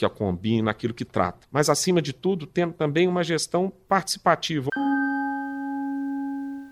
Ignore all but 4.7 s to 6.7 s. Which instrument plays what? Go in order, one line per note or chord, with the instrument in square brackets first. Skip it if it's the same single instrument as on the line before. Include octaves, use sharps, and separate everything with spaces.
[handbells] C#4 G6